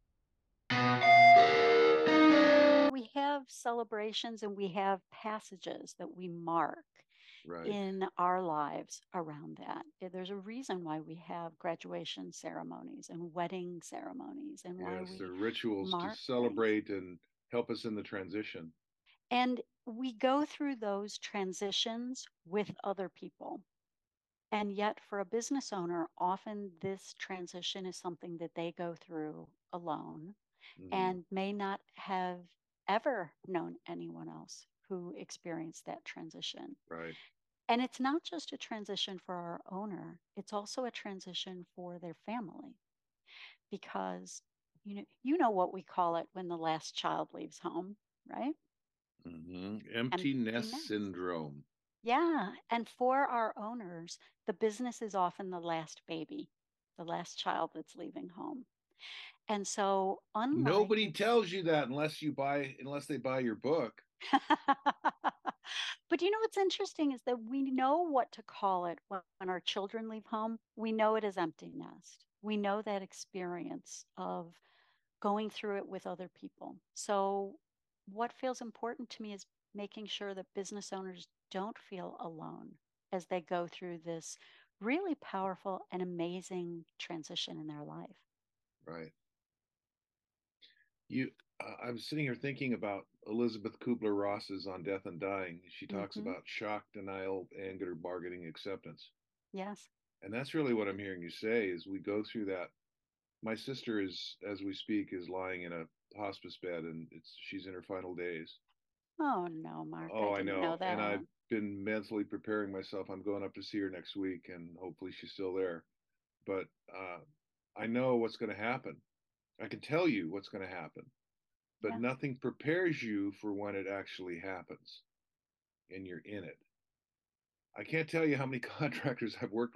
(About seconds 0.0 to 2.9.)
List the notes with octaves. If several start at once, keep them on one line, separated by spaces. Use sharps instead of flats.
B2
F5
G4 A#4
D#4
C#4 D5